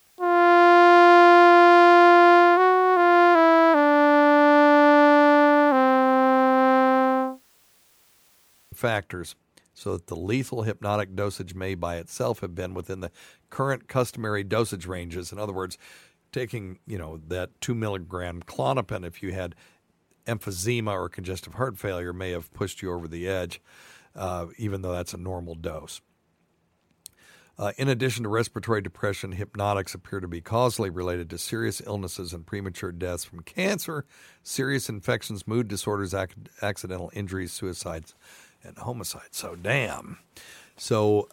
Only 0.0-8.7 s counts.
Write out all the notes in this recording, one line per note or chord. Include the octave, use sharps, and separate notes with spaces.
F4
F#4
F4
E4
D4
C4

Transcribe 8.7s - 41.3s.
factors so that the lethal hypnotic dosage may by itself have been within the current customary dosage ranges. In other words, taking, you know, that two milligram Klonopin if you had emphysema or congestive heart failure may have pushed you over the edge, uh, even though that's a normal dose. Uh, in addition to respiratory depression, hypnotics appear to be causally related to serious illnesses and premature deaths from cancer, serious infections, mood disorders, ac- accidental injuries, suicides, and homicides. So, damn. So,